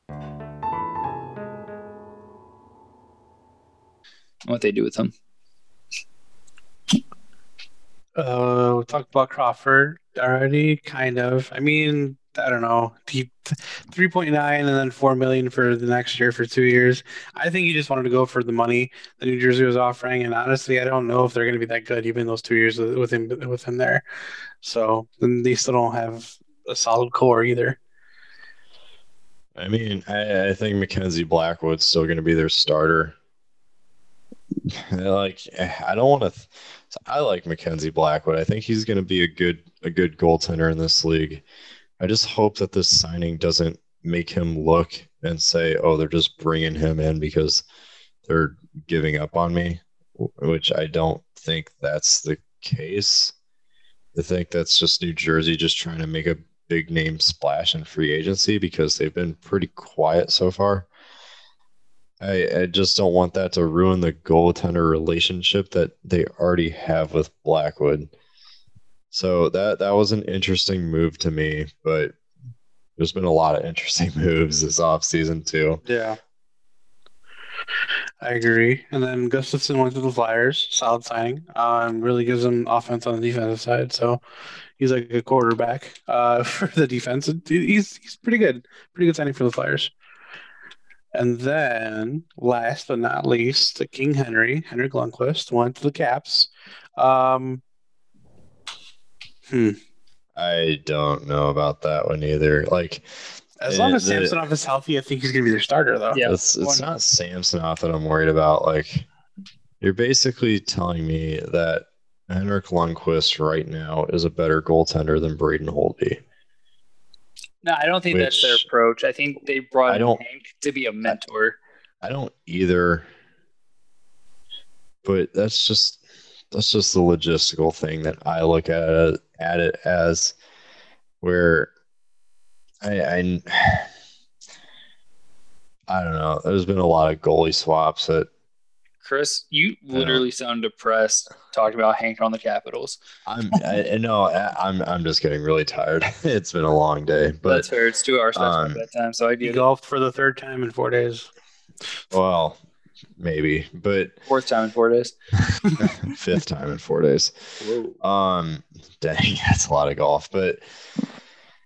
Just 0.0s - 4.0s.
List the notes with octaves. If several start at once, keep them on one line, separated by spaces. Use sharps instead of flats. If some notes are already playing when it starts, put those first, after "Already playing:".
D2
A3
A5
E3 B5
A5
C3 G#5
G#3
G#3